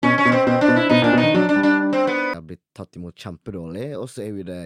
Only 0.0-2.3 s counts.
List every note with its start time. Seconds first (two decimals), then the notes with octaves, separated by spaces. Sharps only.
0.03 B2 C#4
0.18 C#4
0.25 B2
0.32 C4
0.47 B2 C4
0.61 D4
0.68 B2
0.76 E4
0.89 B2 D#4
1.02 A#2 D4
1.13 B2
1.18 D#4
1.23 D#3
1.34 F#3 D4
1.49 D4
1.56 G3
1.63 D4
1.93 C4
2.07 B3